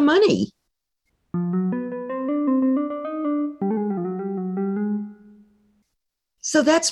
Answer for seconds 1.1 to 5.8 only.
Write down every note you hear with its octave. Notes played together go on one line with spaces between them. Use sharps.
F3
F#3
B3
B3
C4
D4
C4
C4
D4
D4
D#4
D4
G3
A3
G#3
G3
F3
F#3
G3
F#3
G3
G#3